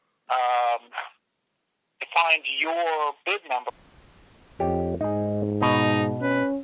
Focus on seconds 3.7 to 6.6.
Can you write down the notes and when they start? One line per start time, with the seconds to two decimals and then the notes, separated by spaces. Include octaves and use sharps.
4.60 F2 G4 C#5 D#5
5.01 G#2 D#4 G#4
5.62 B2 D#4
6.21 C#4 B4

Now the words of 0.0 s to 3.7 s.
um, to find your bid number.